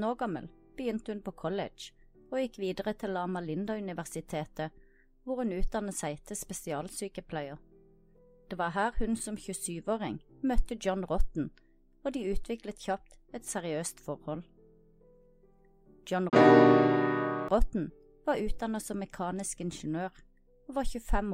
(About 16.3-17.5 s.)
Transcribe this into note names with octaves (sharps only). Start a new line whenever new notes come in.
B2 D#3 G3 D4 D#4 F#4